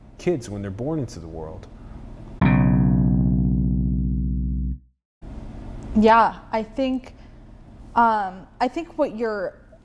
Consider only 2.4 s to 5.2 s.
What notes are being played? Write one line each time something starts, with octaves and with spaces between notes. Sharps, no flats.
B1 C#3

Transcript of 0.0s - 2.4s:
kids when they're born into the world.